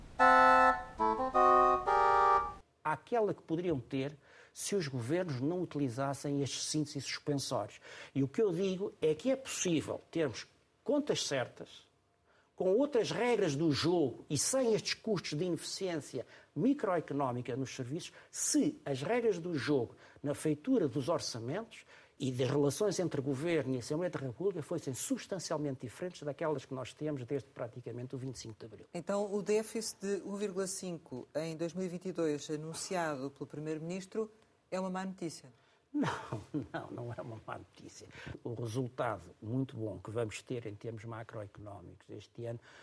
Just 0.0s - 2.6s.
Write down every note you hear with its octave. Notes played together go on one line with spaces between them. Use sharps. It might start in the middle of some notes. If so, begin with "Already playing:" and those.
C4 E5 F#5 A5
A3 E4
C4
C4 F#4 D#5
G4 G#4 A#4 D5